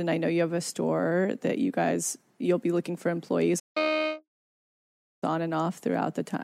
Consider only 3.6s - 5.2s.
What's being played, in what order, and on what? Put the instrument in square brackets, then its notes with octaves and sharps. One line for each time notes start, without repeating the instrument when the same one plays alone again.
[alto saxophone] D#4